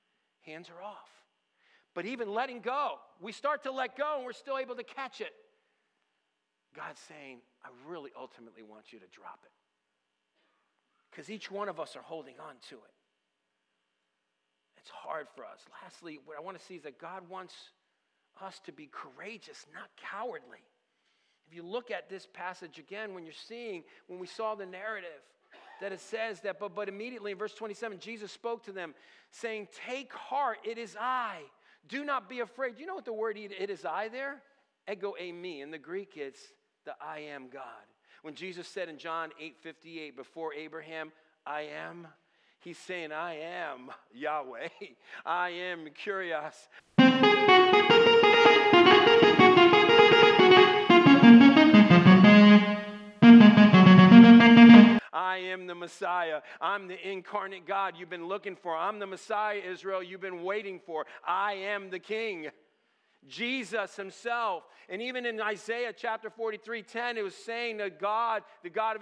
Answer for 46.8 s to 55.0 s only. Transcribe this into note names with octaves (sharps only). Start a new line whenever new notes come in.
C4
G#4
F#4
G#4
A#4
A#4
G#4
A#4
G#4
F4
F#4
G#4
A#4
G#4
F#4
F4
G#4
A#4
G#4
A#4
G#4
F#4
F#4
G#4
F4
C#4
A#3
C#4
D#4
G#3
F3
F#3
G#3
A#3
G#3
G#3
F#3
F#3
F#3
A#3
A#3
A#3
A#3
A#3
G#3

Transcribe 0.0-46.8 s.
Hands are off. But even letting go, we start to let go and we're still able to catch it. God's saying, I really ultimately want you to drop it. Because each one of us are holding on to it. It's hard for us. Lastly, what I want to see is that God wants us to be courageous, not cowardly. If you look at this passage again, when you're seeing, when we saw the narrative, that it says that, but, but immediately in verse 27, Jesus spoke to them, saying, Take heart, it is I. Do not be afraid. You know what the word it is I there? Ego eimi. In the Greek, it's the I am God. When Jesus said in John 8 58, before Abraham, I am, He's saying, I am Yahweh. I am Kyrios.